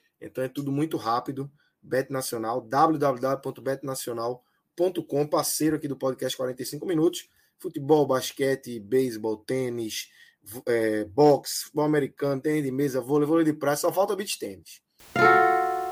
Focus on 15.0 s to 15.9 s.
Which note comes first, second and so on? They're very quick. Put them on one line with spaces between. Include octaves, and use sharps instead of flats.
F5 F4 A4 F#4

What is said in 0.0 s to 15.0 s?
então é tudo muito rápido. Bet Nacional, www.betnacional.com, parceiro aqui do podcast 45 minutos. Futebol, basquete, beisebol, tênis, é, boxe, futebol americano, tênis de mesa, vôlei, vôlei de praia, só falta beach tênis.